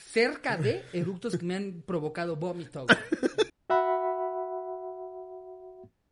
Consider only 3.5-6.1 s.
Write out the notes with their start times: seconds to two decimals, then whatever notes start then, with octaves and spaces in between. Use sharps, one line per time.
3.70 F#4 E5 F#5 B5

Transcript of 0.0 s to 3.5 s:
Cerca de eructos que me han provocado vómito, güey.